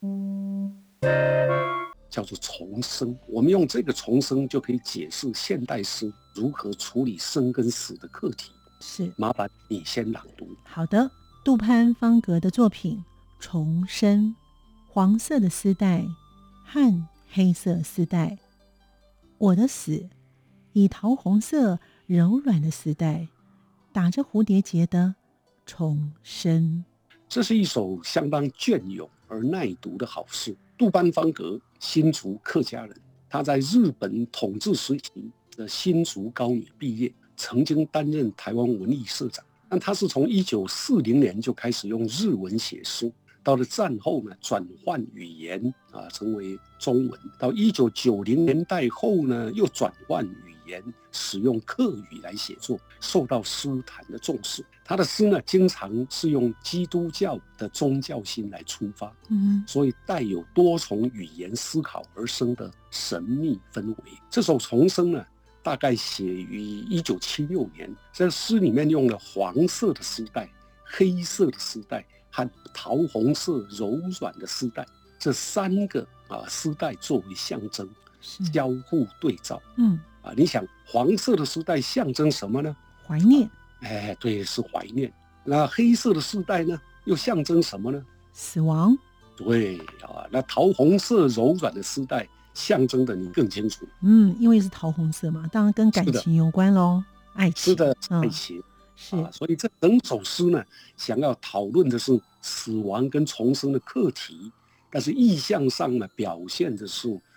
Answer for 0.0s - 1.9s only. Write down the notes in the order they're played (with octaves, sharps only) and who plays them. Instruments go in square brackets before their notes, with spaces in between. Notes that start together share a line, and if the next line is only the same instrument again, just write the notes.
[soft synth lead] G3
[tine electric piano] C#3 A6 [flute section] D#4 F4 D#5 [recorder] C5 [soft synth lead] D5
[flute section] E4 F4 C#6